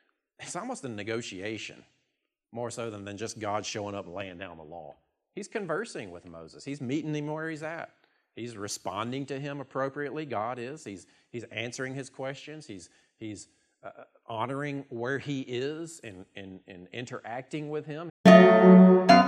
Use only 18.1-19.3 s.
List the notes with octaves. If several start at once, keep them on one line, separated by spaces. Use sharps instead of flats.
F#3 A3 F4 D#5
F#2 B3 F5